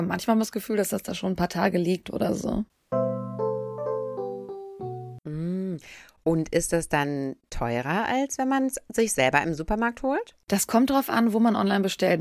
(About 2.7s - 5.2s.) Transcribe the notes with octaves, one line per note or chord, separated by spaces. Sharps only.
B2 G3 B3 C5 E5
A4 C5
D5
A4 C5
G4 B4
G4
B2 A3 F#4